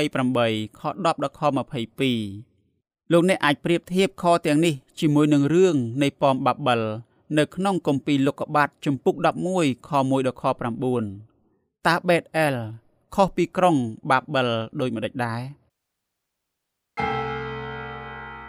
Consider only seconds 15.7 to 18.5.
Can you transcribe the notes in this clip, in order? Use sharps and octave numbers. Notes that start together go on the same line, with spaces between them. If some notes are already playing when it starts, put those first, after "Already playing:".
C2 A3 G5 G#5 E6 C7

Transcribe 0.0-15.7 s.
28ខ10ដល់ខ22លោកអ្នកអាចប្រៀបធៀបខទាំងនេះជាមួយនឹងរឿងនៃប៉មបាបិល នៅក្នុងគម្ពីរលោកុបាទជំពូក 11ខ1ដល់ខ 9តើបេតអែល ខុសពីក្រុងបាបិលដូចម្ដេចដែរ